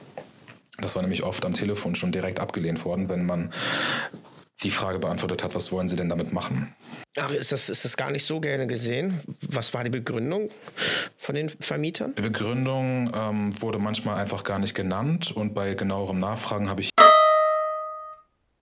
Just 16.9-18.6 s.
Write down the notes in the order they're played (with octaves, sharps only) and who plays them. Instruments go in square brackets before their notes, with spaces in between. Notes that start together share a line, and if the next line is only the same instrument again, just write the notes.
[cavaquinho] D#5 E5